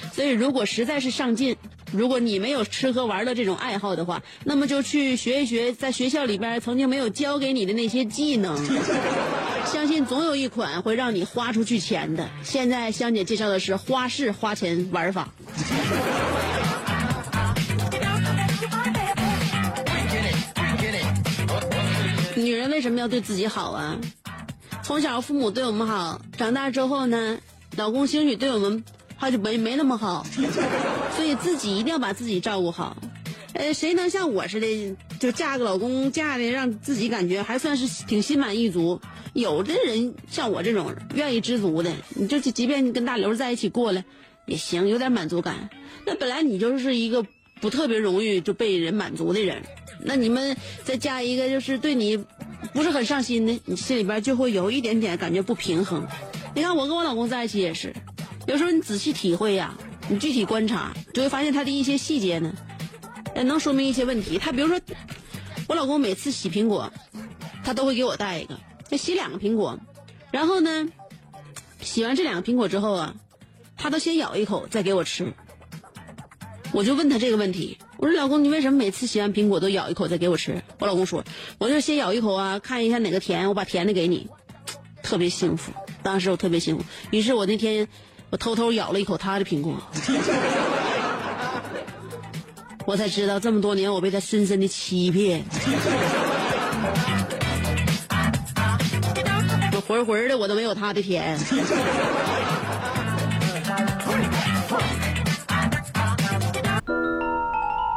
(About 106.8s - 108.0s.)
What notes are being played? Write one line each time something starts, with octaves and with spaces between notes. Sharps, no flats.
B3 E4 G#4 B4 D5 F6
E6
A#5
A5
G#5
A#5
B5